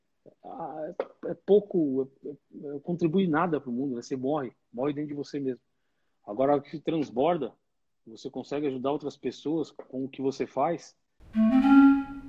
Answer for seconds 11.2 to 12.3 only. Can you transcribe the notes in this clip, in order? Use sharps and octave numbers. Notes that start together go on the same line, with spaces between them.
A3
C4
C#4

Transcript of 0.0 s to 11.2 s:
é, é pouco, é, é, contribui nada para o mundo, né? Você morre, morre dentro de você mesmo. Agora que transborda, você consegue ajudar outras pessoas com o que você faz,